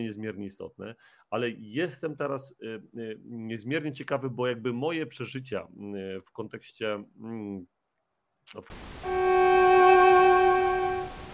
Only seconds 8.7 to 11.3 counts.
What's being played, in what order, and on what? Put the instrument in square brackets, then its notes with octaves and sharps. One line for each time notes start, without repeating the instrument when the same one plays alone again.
[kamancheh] F#4 G5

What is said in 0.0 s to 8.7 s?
niezmiernie istotne, ale jestem teraz y, y, niezmiernie ciekawy, bo jakby moje przeżycia y, w kontekście mm, w